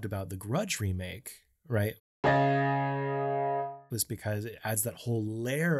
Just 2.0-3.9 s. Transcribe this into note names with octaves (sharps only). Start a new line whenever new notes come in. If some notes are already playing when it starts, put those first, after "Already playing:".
C#3 G#4 D#5 A6